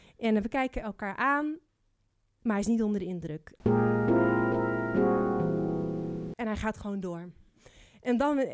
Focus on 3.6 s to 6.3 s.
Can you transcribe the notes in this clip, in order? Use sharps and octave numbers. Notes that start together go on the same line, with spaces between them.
A#2 G#3 A#3 G4 G#4 A#4
C4 E4 F4 A#4
A#4 E5
G3 A#3 C4 F#4 G#4
E3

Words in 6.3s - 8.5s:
En hij gaat gewoon door. En dan